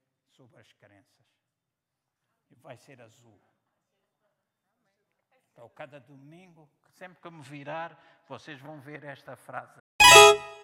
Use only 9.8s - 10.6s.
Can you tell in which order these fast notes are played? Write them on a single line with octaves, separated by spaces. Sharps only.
G#5 B5 A#5 E5 G#4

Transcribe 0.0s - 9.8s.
sobre as crenças. E vai ser azul. Então, cada domingo, sempre que me virar, vocês vão ver esta frase